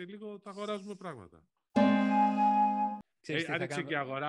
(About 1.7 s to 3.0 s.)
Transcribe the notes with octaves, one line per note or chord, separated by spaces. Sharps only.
G#3 C4 D5 G#5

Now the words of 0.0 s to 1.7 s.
λίγο θα αγοράζουμε πράγματα.